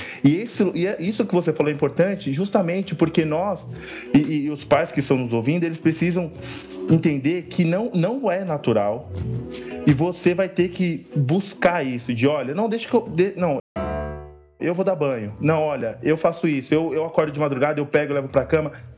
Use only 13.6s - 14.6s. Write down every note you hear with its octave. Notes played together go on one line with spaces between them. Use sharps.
D2 E5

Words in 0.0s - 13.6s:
E isso, e é isso que você falou é importante, justamente porque nós, e, e os pais que estão nos ouvindo, eles precisam entender que não, não é natural e você vai ter que buscar isso de olha não deixa que eu de, não